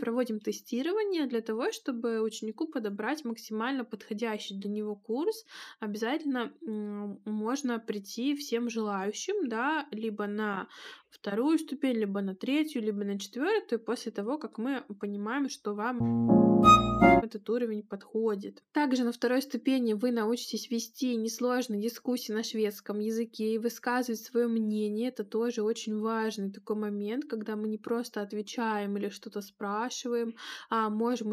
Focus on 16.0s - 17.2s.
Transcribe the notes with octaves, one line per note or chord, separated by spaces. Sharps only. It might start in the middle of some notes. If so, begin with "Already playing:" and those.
Already playing: A#2
F3 G#3 C#4 F4
A#1 D#6
F#3 C#4 F4 F5